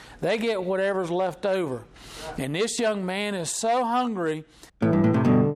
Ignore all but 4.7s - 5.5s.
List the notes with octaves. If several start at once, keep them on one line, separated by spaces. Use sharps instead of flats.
A2 E3
G2
A2
A2 C3
G2 B2 D3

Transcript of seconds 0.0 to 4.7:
They get whatever's left over. And this young man is so hungry